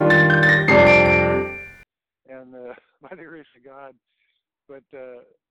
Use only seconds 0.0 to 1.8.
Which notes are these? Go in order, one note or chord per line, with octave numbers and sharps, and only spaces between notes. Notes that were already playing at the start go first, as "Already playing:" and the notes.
Already playing: D#3 G3 D4 F4
A6
G6
A6
A#6
F2 C3 G3 D4 C7
D7
D7